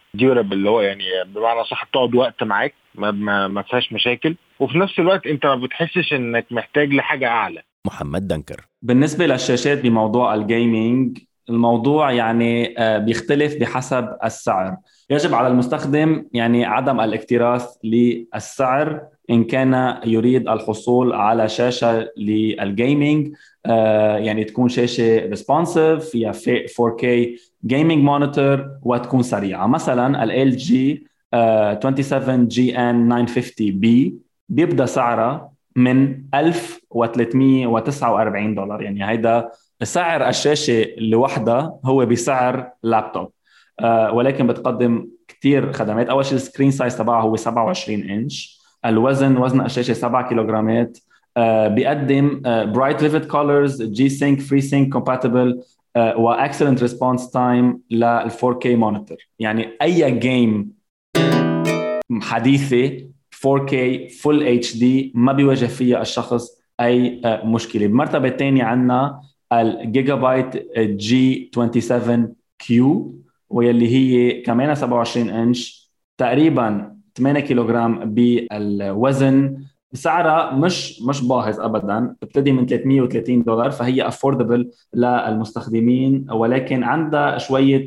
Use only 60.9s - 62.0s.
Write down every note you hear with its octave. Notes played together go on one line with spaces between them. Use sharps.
C#3 E3 D4 G4
B3
A4 D#5 D6